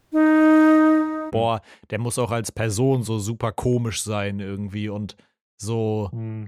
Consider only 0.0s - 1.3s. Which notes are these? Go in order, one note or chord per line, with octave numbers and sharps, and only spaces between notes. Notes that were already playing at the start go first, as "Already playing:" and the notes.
D#4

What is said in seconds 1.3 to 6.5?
boah, der muss auch als Person so super komisch sein irgendwie und so, mhm.